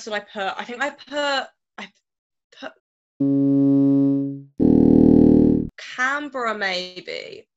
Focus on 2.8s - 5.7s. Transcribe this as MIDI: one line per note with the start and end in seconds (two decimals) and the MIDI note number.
3.20 4.44 49
4.60 5.65 27